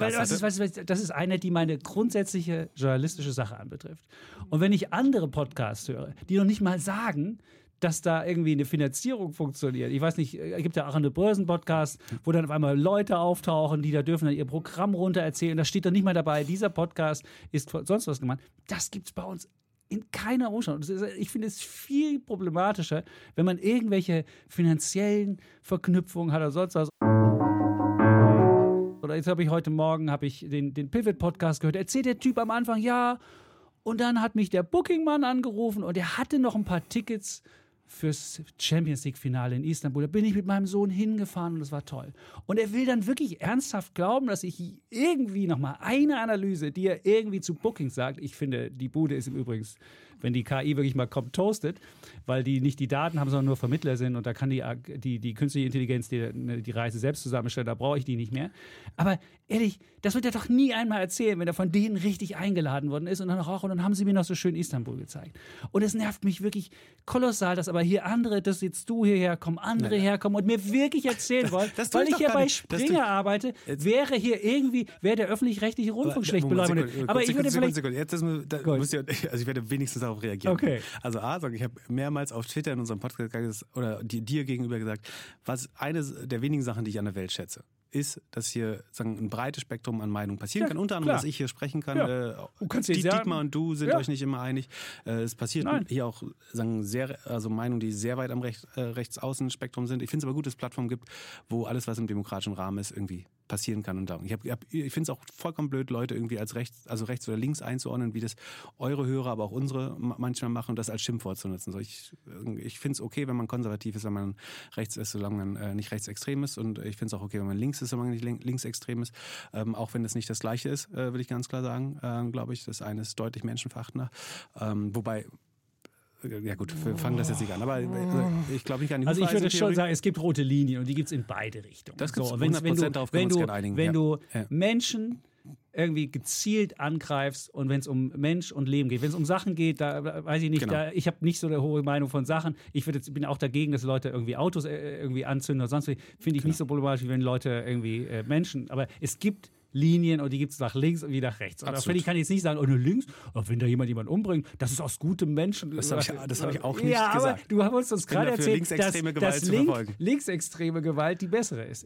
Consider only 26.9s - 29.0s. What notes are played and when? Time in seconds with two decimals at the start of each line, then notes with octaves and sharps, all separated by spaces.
27.01 A2
27.22 B1
27.40 G#2
27.60 G#2
27.79 G#2
27.99 A2
28.18 B1
28.38 F#3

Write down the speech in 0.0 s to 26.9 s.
weil das, ist, das ist eine, die meine grundsätzliche journalistische Sache anbetrifft. Und wenn ich andere Podcasts höre, die noch nicht mal sagen, dass da irgendwie eine Finanzierung funktioniert. Ich weiß nicht, es gibt ja auch eine Börsen-Podcast, wo dann auf einmal Leute auftauchen, die da dürfen dann ihr Programm runter erzählen. Da steht dann nicht mal dabei, dieser Podcast ist sonst was gemeint. Das gibt's bei uns in keiner Umstand. Ich finde es viel problematischer, wenn man irgendwelche finanziellen Verknüpfungen hat oder sonst was.